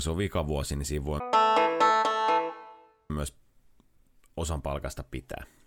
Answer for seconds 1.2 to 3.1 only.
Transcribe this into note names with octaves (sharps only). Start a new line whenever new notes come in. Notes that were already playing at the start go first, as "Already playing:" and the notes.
Already playing: B3
A3
E3
A3
A3
E3